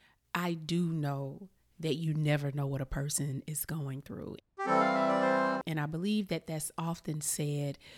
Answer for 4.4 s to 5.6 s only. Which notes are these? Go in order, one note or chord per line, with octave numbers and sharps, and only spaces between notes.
G4
E3 G3 C4 A4
F5
E5
D5
C5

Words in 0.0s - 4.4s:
I do know that you never know what a person is going through.